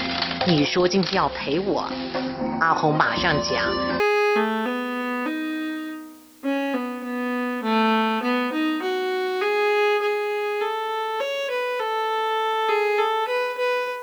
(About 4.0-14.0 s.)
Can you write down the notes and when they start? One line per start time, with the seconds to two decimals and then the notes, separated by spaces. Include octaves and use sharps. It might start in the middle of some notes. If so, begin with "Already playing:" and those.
Already playing: G#4
4.36 A3
4.66 B3
5.25 D#4
6.44 C#4
6.74 B3
7.03 B3
7.63 A3
8.23 B3
8.52 D#4
8.82 F#4
9.41 G#4
10.01 G#4
10.61 A4
11.20 C#5
11.50 B4
11.80 A4
12.69 G#4
12.98 A4
13.28 B4
13.58 B4